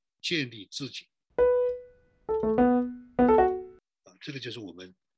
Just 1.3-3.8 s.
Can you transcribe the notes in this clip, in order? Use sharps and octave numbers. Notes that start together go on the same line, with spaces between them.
B4
A4
A3
B3
B3
A4
F#4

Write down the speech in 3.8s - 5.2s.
啊，这个就是我们